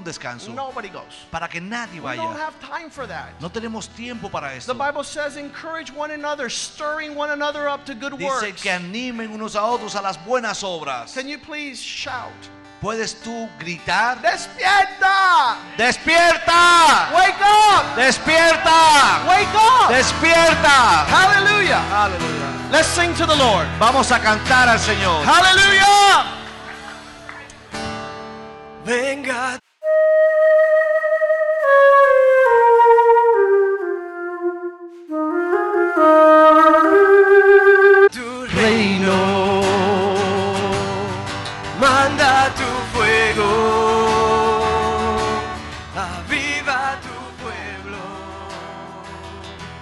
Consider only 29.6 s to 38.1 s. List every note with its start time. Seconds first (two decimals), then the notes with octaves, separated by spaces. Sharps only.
29.83 D#5
31.59 D#5
31.64 C#5
32.02 C#5
32.05 C5
32.46 A#4
33.34 G4
33.77 G4
33.82 F4
35.09 D#4
35.31 F4
35.53 G#4
35.74 F4
35.97 D#4
36.84 G4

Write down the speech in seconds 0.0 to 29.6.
un descanso. Nobody goes. Para que nadie vaya. We don't have time for that. No tenemos tiempo para The esto. Bible says, encourage one another, stirring one another up to good Dice works. que animen unos a otros a las buenas obras. Can you please shout? ¿Puedes tú gritar? Despierta! ¡Despierta! Wake up! ¡Despierta! Wake up! ¡Despierta! Hallelujah! Aleluya. Let's sing to the Lord. Vamos a cantar al Señor. Hallelujah! Venga